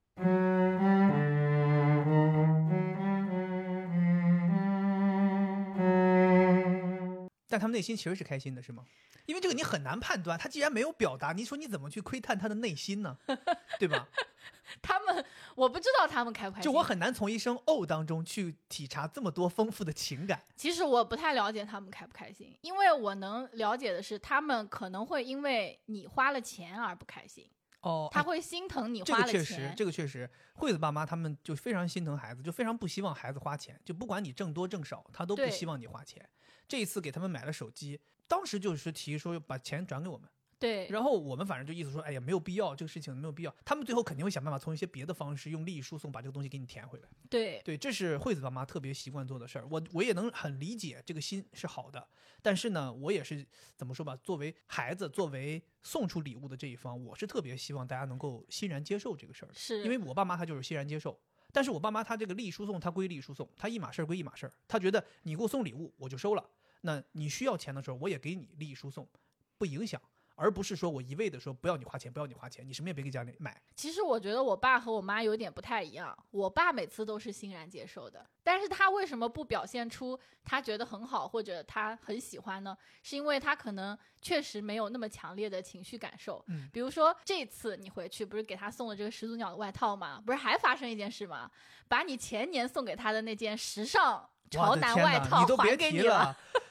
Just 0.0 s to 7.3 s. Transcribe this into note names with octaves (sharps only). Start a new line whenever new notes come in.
F#3
G3
D3
D#3
F#3
G3
F#3
F3
G3
F#3